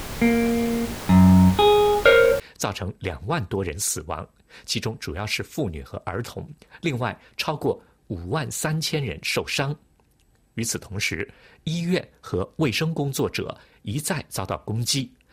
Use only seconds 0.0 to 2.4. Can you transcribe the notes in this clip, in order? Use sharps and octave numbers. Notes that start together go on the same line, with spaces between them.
A#3
F#2
G#4
A#4 C5 C#5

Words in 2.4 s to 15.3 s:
造成两万多人死亡，其中主要是妇女和儿童。另外，超过五万三千人受伤。与此同时，医院和卫生工作者一再遭到攻击，